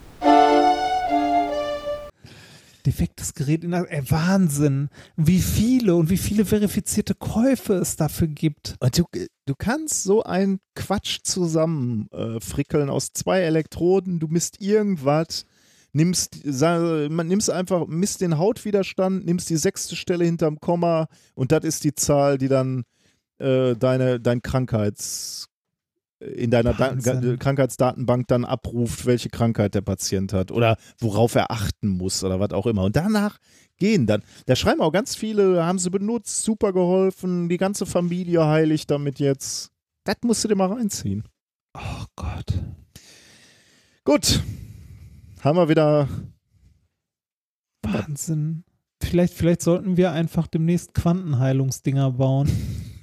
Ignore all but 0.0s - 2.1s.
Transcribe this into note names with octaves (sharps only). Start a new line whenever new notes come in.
D4 F4 A4 F#5
D4 G#4 F5
D5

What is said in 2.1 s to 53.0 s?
Defektes Gerät in der, Wahnsinn, wie viele und wie viele verifizierte Käufe es dafür gibt. Du, du kannst so einen Quatsch zusammen äh, aus zwei Elektroden, du misst irgendwas, nimmst, sa- man nimmst einfach, misst den Hautwiderstand, nimmst die sechste Stelle hinterm Komma und das ist die Zahl, die dann äh, deine, dein Krankheits in deiner Wahnsinn. Krankheitsdatenbank dann abruft, welche Krankheit der Patient hat oder worauf er achten muss oder was auch immer. Und danach gehen dann, da schreiben auch ganz viele, haben sie benutzt, super geholfen, die ganze Familie heiligt damit jetzt. Das musst du dir mal reinziehen. Oh Gott. Gut, haben wir wieder, Wahnsinn. Vielleicht, vielleicht sollten wir einfach demnächst Quantenheilungsdinger bauen.